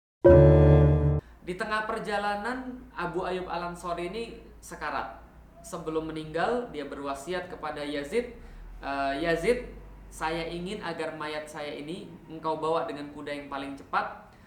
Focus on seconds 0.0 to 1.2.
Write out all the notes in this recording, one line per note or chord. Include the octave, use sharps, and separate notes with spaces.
D#2 D3 F4 C#5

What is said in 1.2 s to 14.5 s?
Di tengah perjalanan Abu Ayyub Al Ansori ini sekarat sebelum meninggal dia berwasiat kepada Yazid, uh, Yazid, saya ingin agar mayat saya ini engkau bawa dengan kuda yang paling cepat,